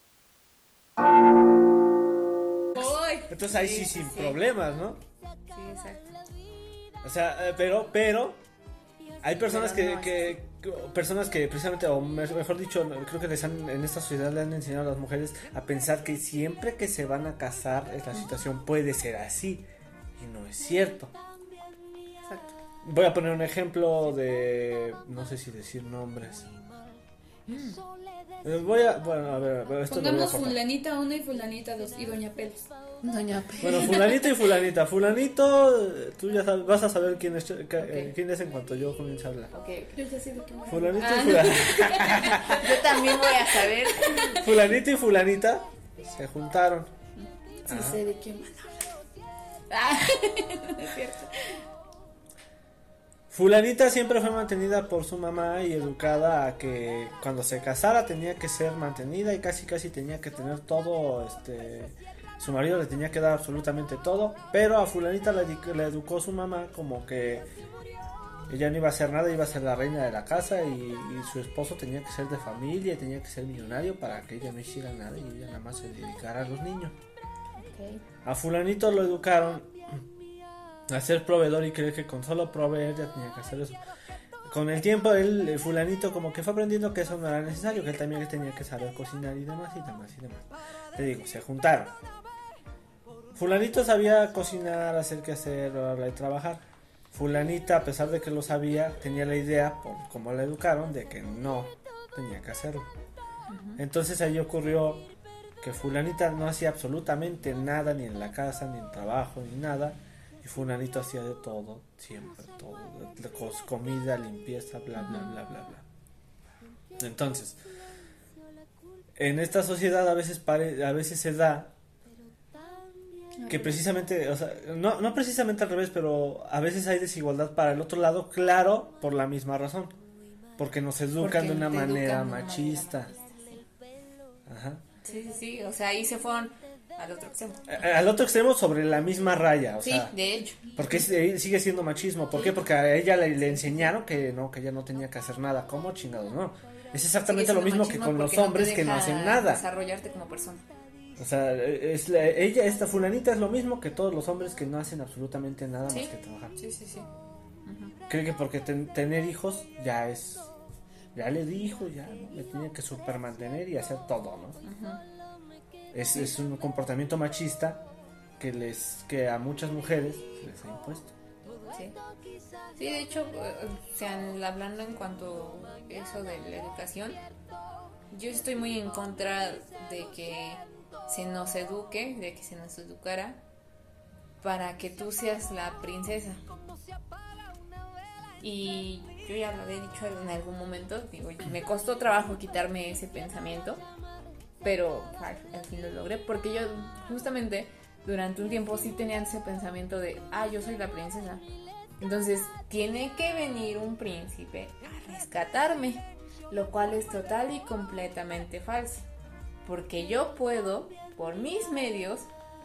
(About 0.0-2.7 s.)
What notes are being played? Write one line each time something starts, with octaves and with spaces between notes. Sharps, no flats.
A#2 F3 D4 F#4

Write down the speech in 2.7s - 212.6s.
voy. Entonces ahí sí, Sí, sin sí. problemas, ¿no? Sí, exacto. O sea, eh, pero, pero hay personas Pero que, no que, que- personas que precisamente, o me- mejor dicho, creo que les han, en esta sociedad le han enseñado a las mujeres a pensar que siempre que se van a casar, es la situación puede ser así. Y no es cierto. Exacto. Voy a poner un ejemplo de, no sé si decir nombres. Eh, Voy a, bueno, a ver, a ver, esto lo voy a pongamos fulanita 1 y fulanita 2 y doña Pelos Doña Pe- Bueno, fulanito y fulanita. Fulanito, tú ya sabes, vas a saber quién es, eh, quién es en cuanto yo comience a hablar. Ok, yo ya sé de qué me Fulanito Ah, y no. fulanita. Yo también voy a saber. Fulanito y fulanita se juntaron. sí Ajá. sé de quién van a hablar Ah, no es cierto. Fulanita siempre fue mantenida por su mamá y educada a que cuando se casara tenía que ser mantenida y casi casi tenía que tener todo, este, su marido le tenía que dar absolutamente todo, pero a fulanita le, le educó su mamá como que ella no iba a hacer nada, iba a ser la reina de la casa y, y su esposo tenía que ser de familia tenía que ser millonario para que ella no hiciera nada y ella nada más se dedicara a los niños. A fulanito lo educaron a ser proveedor y cree que con solo proveer ya tenía que hacer eso. Con el tiempo el, el fulanito como que fue aprendiendo que eso no era necesario, que él también tenía que saber cocinar y demás y demás y demás. Te digo, se juntaron. Fulanito sabía cocinar, hacer que hacer, bla, bla, bla, y trabajar. Fulanita, a pesar de que lo sabía, tenía la idea, por como la educaron, de que no tenía que hacerlo. Entonces ahí ocurrió que fulanita no hacía absolutamente nada, ni en la casa, ni en trabajo, ni nada. Y fulanito hacía de todo, siempre, todo. comida, limpieza, bla, bla, bla, bla, bla. Entonces, en esta sociedad a veces, pare- a veces se da que precisamente, o sea, no, no precisamente al revés, pero a veces hay desigualdad para el otro lado, claro, por la misma razón. Porque nos educan Porque de una manera machista. Ajá. Sí, sí, sí. O sea, ahí se fueron al otro extremo. A- Al otro extremo sobre la misma raya, o Sí, sea, de hecho. porque eh, sigue siendo machismo. ¿Por qué? Porque a ella le, le enseñaron que no, que ella no tenía que hacer nada. ¿Cómo chingados? No. Es exactamente lo mismo que con los no hombres que no hacen nada. Desarrollarte como persona. O sea, eh, es la- ella, esta fulanita es lo mismo que todos los hombres que no hacen absolutamente nada Sí. más que trabajar. Sí, sí, sí. Cree que porque ten- tener hijos ya es. Ya le dijo, ya ¿no? le tiene que super mantener y hacer todo, ¿no? Es, es un comportamiento machista que les que a muchas mujeres se les ha impuesto. Sí. Sí, de hecho, eh, o sea, hablando en cuanto eso de la educación, yo estoy muy en contra de que se nos eduque, de que se nos educara para que tú seas la princesa. Y yo ya lo había dicho en algún momento, digo, me costó trabajo quitarme ese pensamiento, pero al, fin lo logré, porque yo justamente durante un tiempo sí tenía ese pensamiento de, ah, yo soy la princesa. Entonces tiene que venir un príncipe a rescatarme, lo cual es total y completamente falso, porque yo puedo, por mis medios,